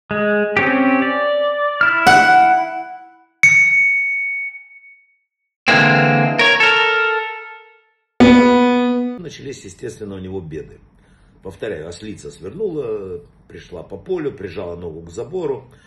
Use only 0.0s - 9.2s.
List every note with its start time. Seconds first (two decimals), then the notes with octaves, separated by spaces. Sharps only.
0.11 G#3
0.57 C4 C#4 G4
1.02 D5
1.81 E4 F6
2.07 F#5
3.43 C#7
5.68 D3 E3 G#3 A#3 C4
6.39 A#4 C#5
6.60 A4 A#4
8.20 B3